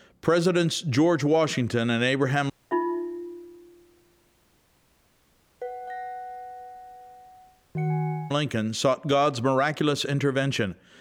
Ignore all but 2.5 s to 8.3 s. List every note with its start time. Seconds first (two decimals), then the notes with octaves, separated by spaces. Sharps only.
2.71 D#4 F4 E5
5.62 B4 F#5
5.87 F#5 A#6
7.75 D#3 F#4 F#5 C#7
7.90 G#5